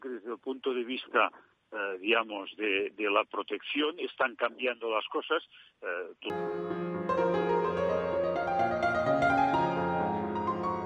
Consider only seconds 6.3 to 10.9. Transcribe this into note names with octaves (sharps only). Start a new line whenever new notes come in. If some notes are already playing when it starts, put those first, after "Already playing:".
Already playing: G2 F3 G#4
F3
F3
G2
C5
F3 A#4
G#4
F3
A#4
F2 C5
C#5
F2 D#5
C#5
F3 C#5
D#5
F3 F5
G5
A#2 F5
D#5
A#2 F5
D#5
C#3 D#5
F5
C#3 G5
G#5
F3 A#5
F2
G#2
F3
A#5
F3 C6
C#6